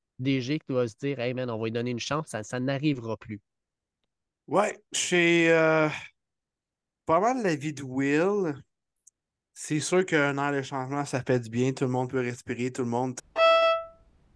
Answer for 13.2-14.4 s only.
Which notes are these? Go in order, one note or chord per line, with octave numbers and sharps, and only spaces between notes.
E5